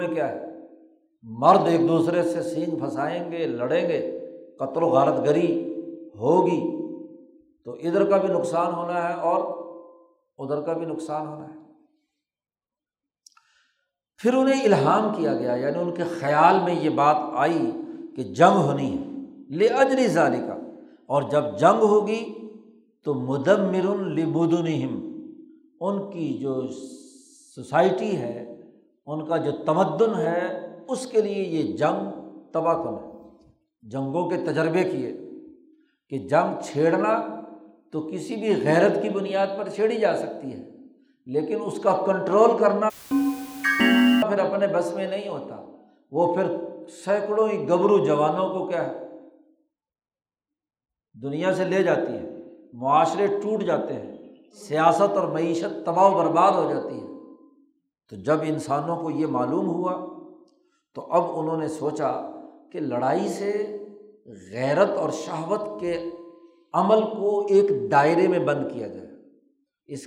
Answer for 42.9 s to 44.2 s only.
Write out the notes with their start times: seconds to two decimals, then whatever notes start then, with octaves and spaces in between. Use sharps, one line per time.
43.11 C#4
43.64 D6 G6 G#6 A#6 C#7
43.79 G#3 B3 D4 B6 F7 F#7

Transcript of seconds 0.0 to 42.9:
میں کیا ہے؟ مرد ایک دوسرے سے سینگ پھنسائیں گے، لڑیں گے، قتل و غارت گری ہوگی۔ تو ادھر کا بھی نقصان ہونا ہے اور ادھر کا بھی نقصان ہونا ہے۔ پھر انہیں الہام کیا گیا یعنی ان کے خیال میں یہ بات آئی کہ جنگ ہونی ہے لے اجری ظالی کا اور جب جنگ ہوگی تو مدمر لبدنہم، ان کی جو سوسائٹی ہے، ان کا جو تمدن ہے، اس کے لیے یہ جنگ تباہ کن ہے۔ جنگوں کے تجربے کیے کہ جنگ چھیڑنا تو کسی بھی غیرت کی بنیاد پر چھیڑی جا سکتی ہے۔ لیکن اس کا کنٹرول کرنا